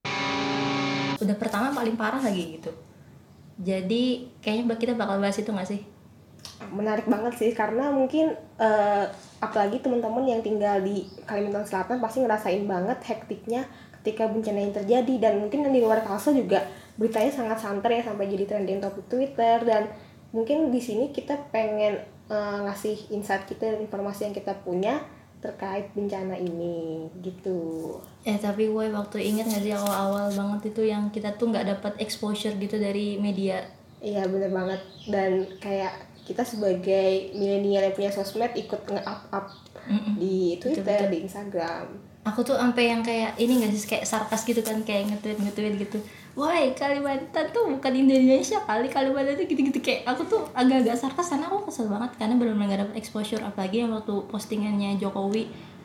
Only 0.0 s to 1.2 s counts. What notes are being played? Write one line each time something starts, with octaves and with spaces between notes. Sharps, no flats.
C#3 G3